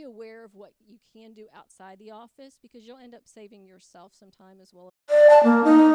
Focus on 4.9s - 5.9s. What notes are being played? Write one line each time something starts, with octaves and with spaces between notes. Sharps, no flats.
D5
A5
A#3
D#4